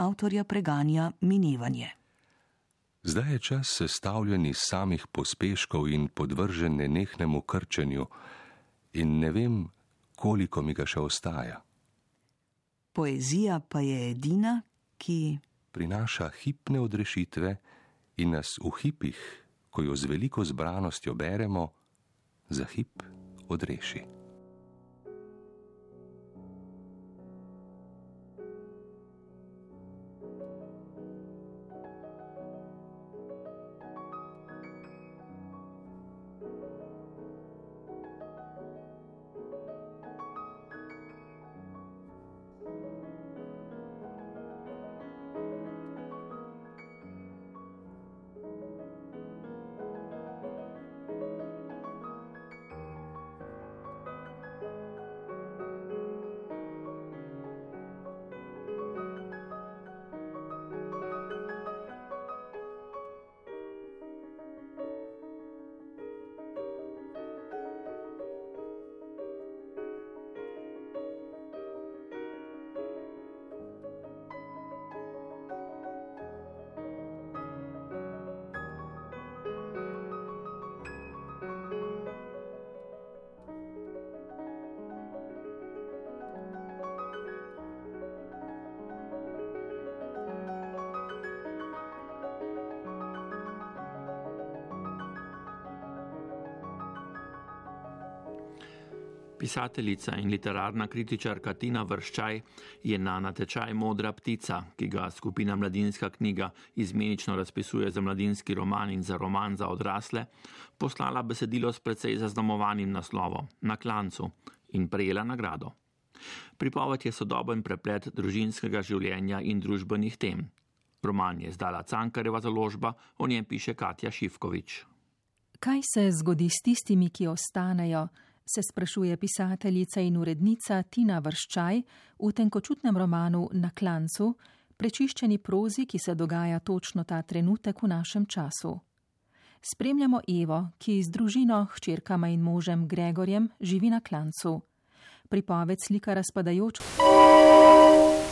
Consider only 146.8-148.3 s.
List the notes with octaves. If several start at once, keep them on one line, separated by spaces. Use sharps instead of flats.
D#4 G4 C#5 B5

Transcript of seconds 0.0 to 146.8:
avtorja preganja minevanje. Zdaj je čas sestavljen iz samih pospeškov in podvržen nenehnemu krčenju, in ne vem, koliko mi ga še ostaja. Poezija pa je edina, ki prinaša hipne odrešitve in nas v hipih, ko jo z veliko zbranostjo beremo, za hip odreši. Pisateljica in literarna kritičarka Tina Vrščaj je na natečaj Modra ptica, ki ga skupina Mladinska knjiga izmenično razpisuje za mladinski roman in za roman za odrasle, poslala besedilo s precej zaznamovanim naslovom Na klancu in prejela nagrado. Pripoved je sodoben preplet družinskega življenja in družbenih tem. Roman je zdala Cankareva založba, o njem piše Katja Šivkovič. Kaj se zgodi s tistimi, ki ostanejo? Se sprašuje pisateljica in urednica Tina Vrščaj v tenkočutnem romanu Na klancu, prečiščeni prozi, ki se dogaja točno ta trenutek v našem času. Spremljamo Evo, ki z družino, hčerkama in možem Gregorjem živi na klancu. Pripoved slika razpadajoč